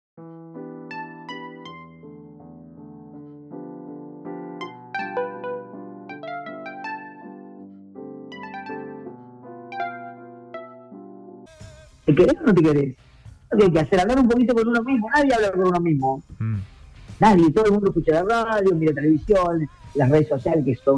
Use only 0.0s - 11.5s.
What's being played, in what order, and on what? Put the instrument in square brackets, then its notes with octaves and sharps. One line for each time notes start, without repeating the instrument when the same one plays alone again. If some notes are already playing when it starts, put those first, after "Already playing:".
[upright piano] E3
B3 D4 G4
[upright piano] E3 [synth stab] A5
[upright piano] B3 D4 G4 [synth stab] B5
[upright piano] E2 [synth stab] C6
[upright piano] D3 A3
E2
D3 A3
D3
F3 B3 D4 G4
D3
F3 B3 D4 G4
[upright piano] B2 [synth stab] C6
[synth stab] G5
[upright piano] G3 D4 F4 [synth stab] A5
[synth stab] B4
[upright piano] B2
[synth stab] B4
[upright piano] G3 D4 F4
[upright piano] D3 [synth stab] G5
[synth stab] E5
F5
[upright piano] G3 B3 D4 F4 [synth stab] E5
[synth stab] G5
[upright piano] D3 [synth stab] A5
[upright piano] G3 B3 D4 F4
G2
D3 A3 C4 G4
[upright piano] G2 [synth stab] B5
[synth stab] A5
G5
[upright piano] D3 A3 C4 G4 [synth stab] A5
[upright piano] B2
B3 F4
[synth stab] G5
[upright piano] B2 [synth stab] F5
[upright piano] B3 F4
[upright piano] B2 [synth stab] E5
[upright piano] G3 D4 F4
B2